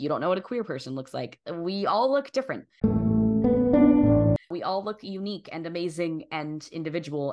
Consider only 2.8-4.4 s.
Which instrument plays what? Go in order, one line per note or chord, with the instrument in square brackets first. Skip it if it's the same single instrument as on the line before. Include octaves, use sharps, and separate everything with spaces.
[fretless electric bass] A1 A2 A3
B3
D4
A1 A2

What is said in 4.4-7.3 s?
We all look unique and amazing and individual.